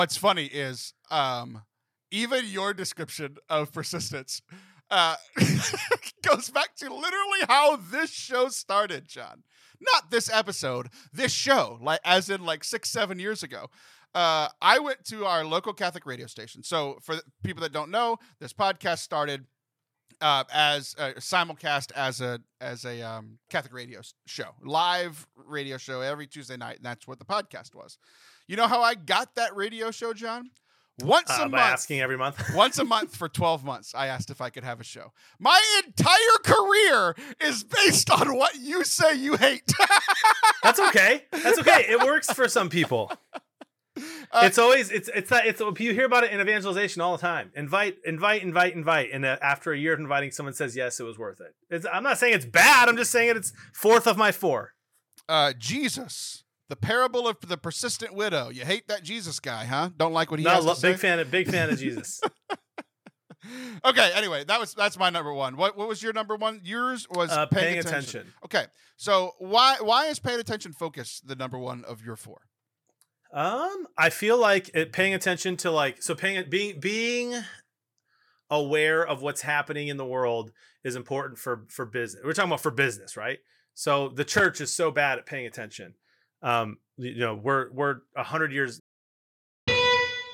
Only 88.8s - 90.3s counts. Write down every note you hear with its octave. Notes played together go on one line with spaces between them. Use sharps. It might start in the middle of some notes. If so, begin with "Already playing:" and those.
B4